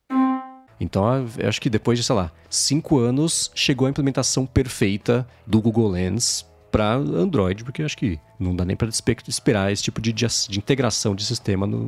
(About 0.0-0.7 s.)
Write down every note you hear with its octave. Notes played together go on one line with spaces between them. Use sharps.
C4